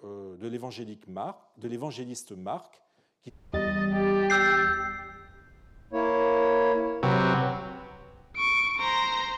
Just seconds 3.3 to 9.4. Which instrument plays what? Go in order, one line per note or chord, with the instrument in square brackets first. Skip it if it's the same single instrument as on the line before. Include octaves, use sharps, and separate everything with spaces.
[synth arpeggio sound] E2 G3 A6 [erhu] D#5
[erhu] G4
[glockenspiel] E6 G6 C7
[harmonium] A#3 E4 C#5
[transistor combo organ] C3 F#3 [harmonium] B4
[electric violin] C#6 D7
C5 A#5